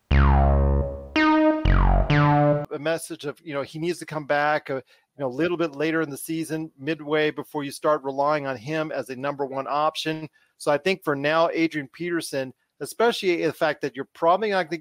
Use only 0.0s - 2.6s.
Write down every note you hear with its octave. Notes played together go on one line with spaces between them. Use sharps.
C#2
D#4
F#1
D3